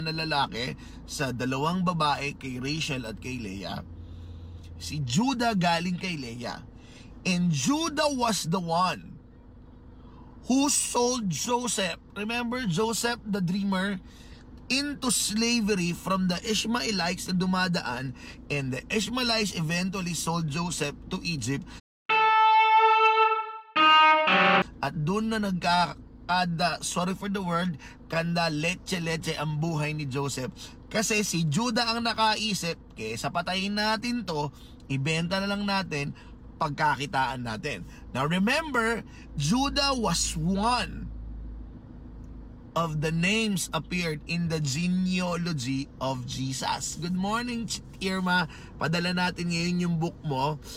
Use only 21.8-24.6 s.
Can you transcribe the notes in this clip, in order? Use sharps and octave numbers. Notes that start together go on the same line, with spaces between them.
A4
D#4
F#3 G3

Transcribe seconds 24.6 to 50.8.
at doon na nagkakada, sorry for the word, kanda leche-leche ang buhay ni Joseph Kasi si Judah ang nakaisip, kesa patayin natin to, ibenta na lang natin, pagkakitaan natin. Now remember, Judah was one of the names appeared in the genealogy of Jesus. Good morning, Irma. Padala natin ngayon yung book mo.